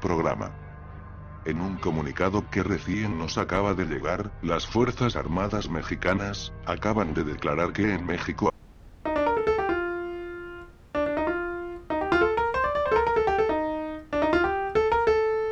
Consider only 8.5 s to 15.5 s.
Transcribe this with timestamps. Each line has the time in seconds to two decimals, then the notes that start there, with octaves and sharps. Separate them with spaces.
9.05 D#4
9.16 D4
9.26 A#4
9.37 A4
9.47 A4
9.58 G4
9.69 F4
10.95 D4
11.06 D4
11.17 D#4
11.27 F4
11.90 D#4
12.01 G4
12.12 F4
12.21 A4
12.37 A#4
12.54 C5
12.64 D5
12.75 D5
12.86 C5
12.92 A4
12.96 A#4
13.07 A#4
13.16 A4
13.27 G4
13.38 A4
13.49 D#4
14.13 D4
14.22 D#4
14.33 F4
14.44 G4
14.75 A4
14.92 A#4
15.07 A4